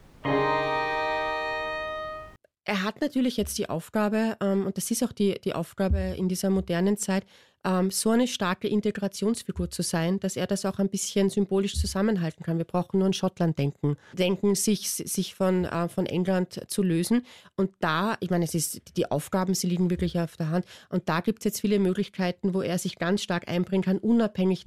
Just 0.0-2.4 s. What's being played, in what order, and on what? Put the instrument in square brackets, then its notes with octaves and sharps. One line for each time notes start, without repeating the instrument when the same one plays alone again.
[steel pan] C#3 D4 G#4 [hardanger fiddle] D#4 G4 [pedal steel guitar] A#4 C6 [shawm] D#5